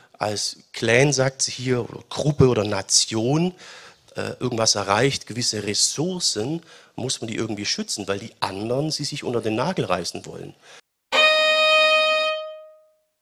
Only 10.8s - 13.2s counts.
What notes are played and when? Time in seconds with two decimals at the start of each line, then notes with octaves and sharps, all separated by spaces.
11.13 D#5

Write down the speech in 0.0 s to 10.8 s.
als Clan, sagt sie hier, oder Gruppe oder Nation, äh, irgendwas erreicht, gewisse Ressourcen, muss man die irgendwie schützen, weil die anderen sie sich unter den Nagel reißen wollen.